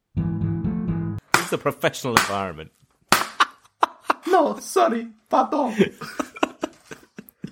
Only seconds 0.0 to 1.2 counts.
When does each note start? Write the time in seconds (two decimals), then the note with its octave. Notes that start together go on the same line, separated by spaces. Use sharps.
0.17 G#2 E3
0.41 E3 G#3
0.64 F3 A3
0.87 G#2 E3 G#3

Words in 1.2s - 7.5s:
This is a professional environment. No, sorry, pardon.